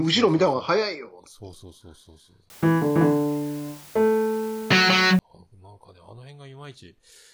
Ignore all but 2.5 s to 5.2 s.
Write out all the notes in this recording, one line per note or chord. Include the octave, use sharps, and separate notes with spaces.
E3
D3
E3
D3
A3
F#3
F#3